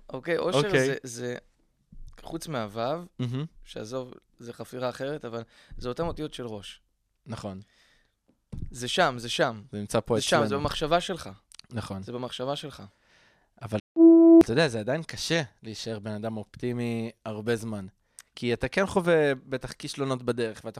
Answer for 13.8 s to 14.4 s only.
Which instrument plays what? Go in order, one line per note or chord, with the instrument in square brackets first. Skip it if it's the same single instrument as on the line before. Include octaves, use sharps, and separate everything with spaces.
[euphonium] E4